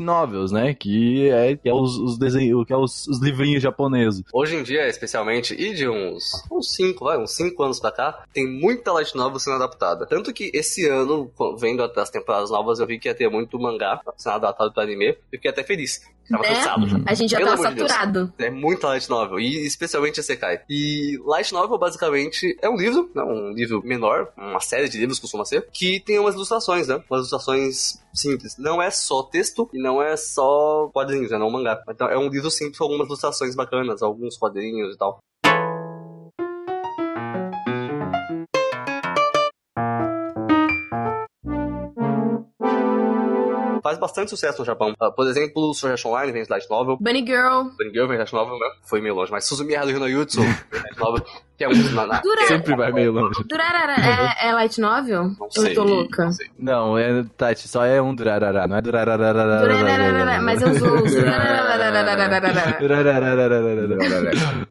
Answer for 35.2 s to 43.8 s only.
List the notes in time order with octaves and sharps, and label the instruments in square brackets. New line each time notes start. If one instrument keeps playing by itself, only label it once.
[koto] E3 F4 G#4 A4 B4 C#5
[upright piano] F4
F#4
A#5
E4
A#2
F#3
G#5
B2
D3
F#2
F5
E3
[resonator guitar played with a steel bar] C5
B2
C#4
F2
D5
D5
[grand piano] A#2
E4
A2
D#4
D7
A#2
A4
[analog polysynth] B1 D4
C#3 A3 A#3
A3 B3 C4 G4 A4 B4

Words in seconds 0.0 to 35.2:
novels, né? Que é, que é os, os desenhos, que é os, os, livrinhos japoneses. Hoje em dia, especialmente, e de uns 5, uns cinco, vai, uns 5 anos pra cá, tem muita light novel sendo adaptada. Tanto que esse ano, vendo as temporadas novas, eu vi que ia ter muito mangá sendo adaptado pra anime, eu fiquei até feliz. Tava né? cansado. A gente já Pelo tava saturado. É muito light novel, e especialmente a Sekai. E light novel, basicamente, é um livro, né? um livro menor, uma série de livros costuma ser, que tem umas ilustrações, né? Umas ilustrações simples. Não é só texto e não é só quadrinhos, né? Não é um mangá. Então é um livro simples com algumas ilustrações bacanas, alguns quadrinhos e tal.